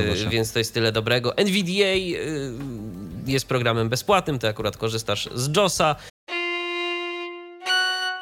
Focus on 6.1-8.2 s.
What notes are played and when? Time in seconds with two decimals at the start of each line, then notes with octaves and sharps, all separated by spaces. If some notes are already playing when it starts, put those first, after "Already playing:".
6.29 F4
7.62 F#4 F#6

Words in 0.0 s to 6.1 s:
zgadza się. więc to jest tyle dobrego. NVDA y, jest programem bezpłatnym, ty akurat korzystasz z JOSa,